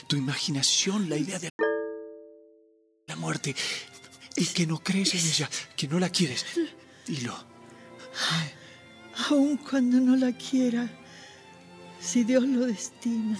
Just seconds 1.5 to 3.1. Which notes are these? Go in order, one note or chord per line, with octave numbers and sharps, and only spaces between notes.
E4 A4 D5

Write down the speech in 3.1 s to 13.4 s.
la muerte y que no crees en ella, que no la quieres. Dilo. Aun cuando no la quiera, si Dios lo destina.